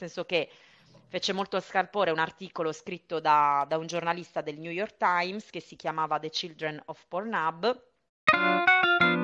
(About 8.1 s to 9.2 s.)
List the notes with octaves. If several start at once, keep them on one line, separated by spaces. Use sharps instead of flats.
D#5
F#3 D4 F4 F5
F#4 F#5
F4 F5
F3 B3 D4 F4 F5